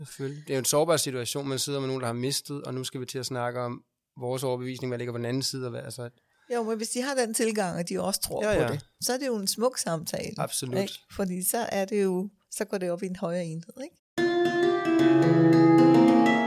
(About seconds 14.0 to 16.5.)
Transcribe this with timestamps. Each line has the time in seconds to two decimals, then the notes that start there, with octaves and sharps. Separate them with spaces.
14.18 F4
14.45 F4
14.63 G4
14.85 E4
14.99 C#3
15.22 E3
15.53 G#4
15.78 C4
15.94 A#3
16.08 C#4
16.26 E5